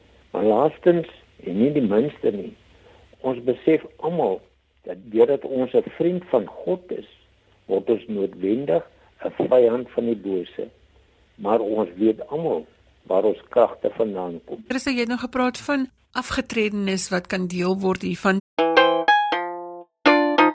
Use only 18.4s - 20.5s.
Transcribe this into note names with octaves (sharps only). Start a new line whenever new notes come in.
E3
E3 C5 G5
G#5
F3
D4 F4 D5
F3 D#4